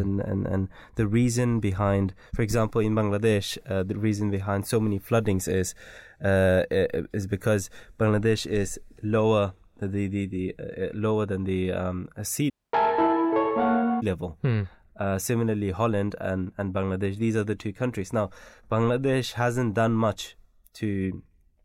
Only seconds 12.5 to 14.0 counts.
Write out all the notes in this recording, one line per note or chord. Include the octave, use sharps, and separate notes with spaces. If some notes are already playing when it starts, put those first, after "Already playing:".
A#4 E5 G#5 A5
E4
A4 C#5
A#3 F5 F#5